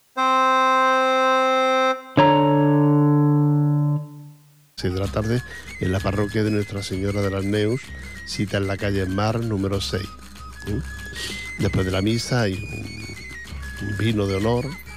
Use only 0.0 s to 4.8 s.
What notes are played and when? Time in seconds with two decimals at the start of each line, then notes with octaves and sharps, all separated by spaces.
0.17 C4 C5
2.17 D3 C#5 A#5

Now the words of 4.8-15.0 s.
6 de la tarde, en la parroquia de Nuestra Señora de las Neus, cita en la calle Mar número 6. ¿eh? Después de la misa hay un, un vino de honor,